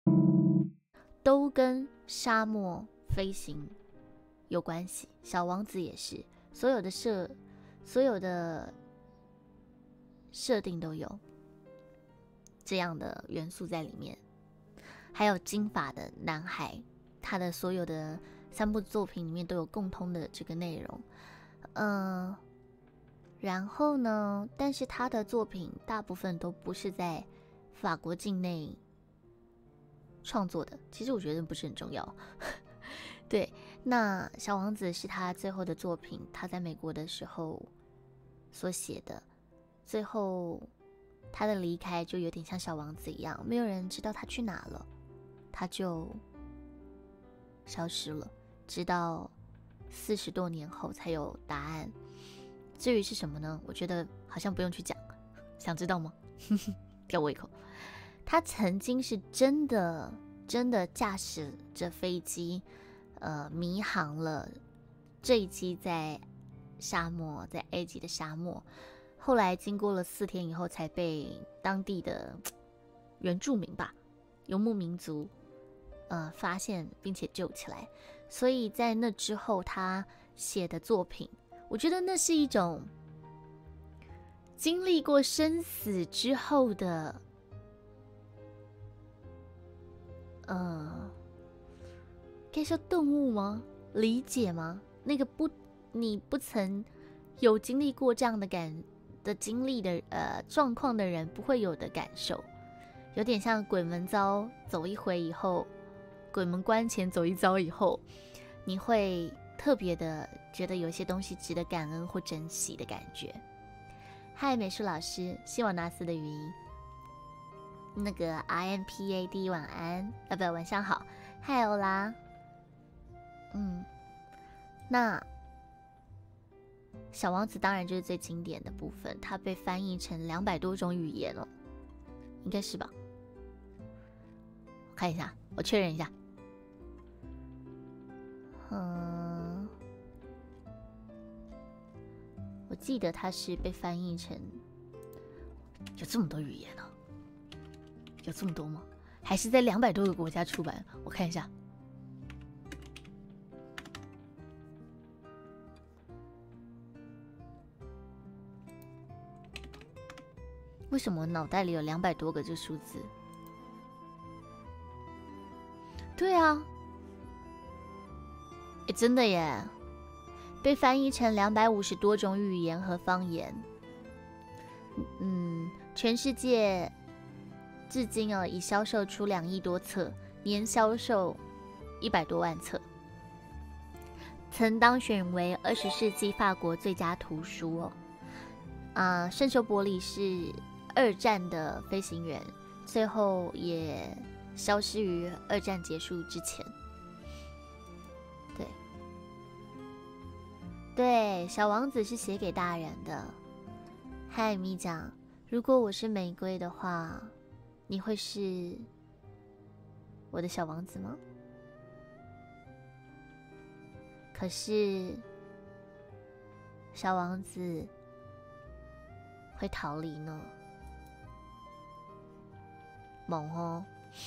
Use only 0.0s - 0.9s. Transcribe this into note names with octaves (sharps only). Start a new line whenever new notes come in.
D3 F3 F#3 G#3 D#4 E4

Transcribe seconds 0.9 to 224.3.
都跟沙漠飞行有关系。小王子也是，所有的设所有的设定都有这样的元素在里面。还有金发的男孩，他的所有的三部作品里面都有共通的这个内容，嗯，然后呢，但是他的作品大部分都不是在法国境内创作的，其实我觉得不是很重要。对，那《小王子》是他最后的作品，他在美国的时候所写的，最后他的离开就有点像小王子一样，没有人知道他去哪了。他就消失了，直到四十多年后才有答案。至于是什么呢？我觉得好像不用去讲，想知道吗？吊我一口。他曾经是真的真的驾驶着飞机，呃，迷航了这一机在沙漠，在埃及的沙漠。后来经过了四天以后，才被当地的原住民吧，游牧民族。呃，发现并且救起来，所以在那之后，他写的作品，我觉得那是一种经历过生死之后的，呃，该说顿悟吗？理解吗？那个不，你不曾有经历过这样的感的经历的呃状况的人，不会有的感受，有点像鬼门遭走一回以后。鬼门关前走一遭以后，你会特别的觉得有些东西值得感恩或珍惜的感觉。嗨，美术老师，希望纳斯的语音，那个 I M P A D 晚安啊，不，晚上好。嗨，欧拉，嗯，那小王子当然就是最经典的部分，它被翻译成两百多种语言了，应该是吧？看一下，我确认一下。嗯，我记得它是被翻译成有这么多语言呢？有这么多吗？还是在两百多个国家出版？我看一下。为什么脑袋里有两百多个这数字？对啊。真的耶，被翻译成两百五十多种语言和方言。嗯，全世界至今啊，已销售出两亿多册，年销售一百多万册，曾当选为二十世纪法国最佳图书哦。啊，圣修伯里是二战的飞行员，最后也消失于二战结束之前。对，小王子是写给大人的。嗨，米酱，如果我是玫瑰的话，你会是我的小王子吗？可是，小王子会逃离呢？猛哦，